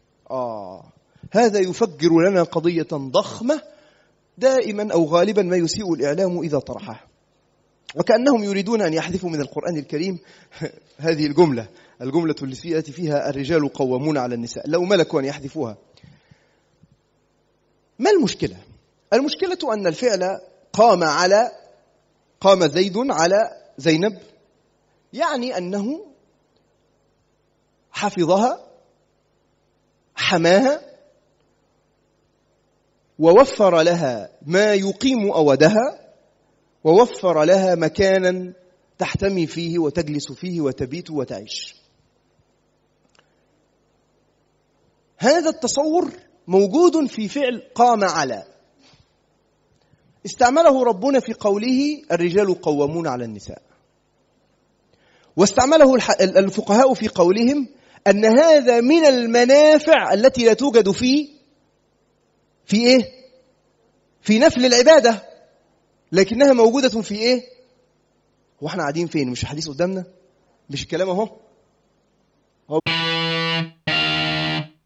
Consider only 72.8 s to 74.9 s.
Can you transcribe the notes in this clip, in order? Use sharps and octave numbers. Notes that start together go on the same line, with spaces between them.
E3 B4
D#3 F5